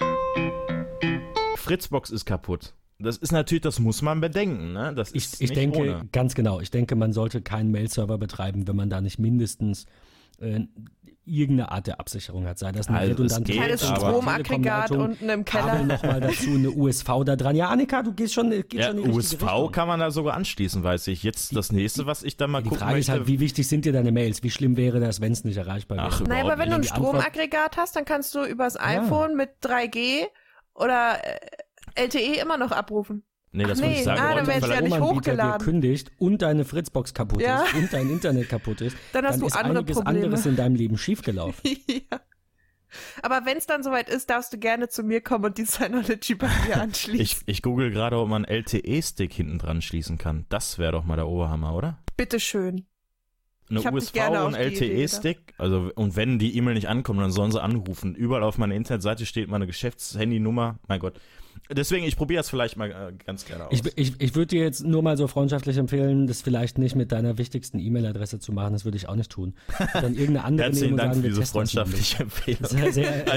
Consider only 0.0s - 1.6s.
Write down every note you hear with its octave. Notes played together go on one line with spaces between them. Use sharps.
E2 C5
C3 E3
E2
C3 E3
A4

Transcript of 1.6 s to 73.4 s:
Fritzbox ist kaputt. Das ist natürlich, das muss man bedenken. Ne? Das Ich, ist ich nicht denke, ohne. ganz genau, ich denke, man sollte keinen Mail-Server betreiben, wenn man da nicht mindestens äh, irgendeine Art der Absicherung hat. Sei das eine Also, redundante aber- Stromaggregat unten im Kabel Keller. nochmal dazu, eine USV da dran. Ja, Annika, du gehst schon, geht Ja, schon in die USV kann man da sogar anschließen, weiß ich. Jetzt das nächste, was ich da mal Die gucken Frage ist möchte. halt, wie wichtig sind dir deine Mails? Wie schlimm wäre das, wenn es nicht erreichbar wäre? Ach, Nein, aber wenn du ein. Die Stromaggregat hast, dann kannst du übers iPhone mit 3G oder äh, LTE immer noch abrufen. nee, das Ach würde nee, ich sagen. ah, dann wär's ja vielleicht- nicht hochgeladen. kündigt und deine Fritzbox kaputt Ja. ist und dein Internet kaputt ist, Dann hast du ist andere einiges Probleme. anderes in deinem Leben schiefgelaufen. ja. Aber wenn es dann soweit ist, darfst du gerne zu mir kommen und die Synology bei mir anschließen. Ich, ich google gerade, ob man LTE-Stick hinten dran schließen kann. Das wäre doch mal der Oberhammer, oder? Bitteschön. Eine USV und LTE-Stick. Also, und wenn die E-Mail nicht ankommt, dann sollen sie anrufen. Überall auf meiner Internetseite steht meine Geschäftshandynummer. Mein Gott. Deswegen, ich probiere es vielleicht mal äh, ganz gerne aus. Ich, ich, ich würde dir jetzt nur mal so freundschaftlich empfehlen, das vielleicht nicht mit deiner wichtigsten E-Mail-Adresse zu machen. Das würde ich auch nicht tun. Dann irgendeine andere Herzlichen nehmen und Dank sagen, für diese freundschaftliche Empfehlung. Sehr, sehr-